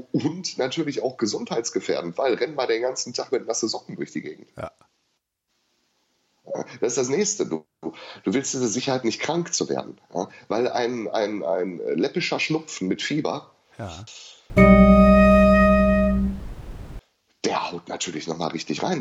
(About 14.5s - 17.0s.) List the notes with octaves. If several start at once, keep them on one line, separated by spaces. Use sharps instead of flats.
B1 G3 D#5 C#7